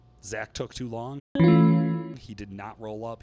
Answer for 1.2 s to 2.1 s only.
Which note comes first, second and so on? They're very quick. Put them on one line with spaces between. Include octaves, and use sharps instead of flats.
C#4 E3 F4 A3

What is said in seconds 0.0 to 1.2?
Zach took too long.